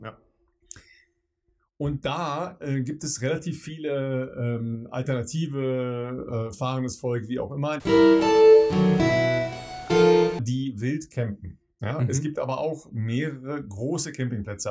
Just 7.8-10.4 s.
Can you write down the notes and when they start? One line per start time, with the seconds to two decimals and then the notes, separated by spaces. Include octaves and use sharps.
7.85 G3 E4 A#4
8.21 A4 D5 A5
8.70 D3 D#3 F#3
8.98 B2 E4 F#4
9.52 F#5
9.90 F3 D#4 F4 A4 A#4 A5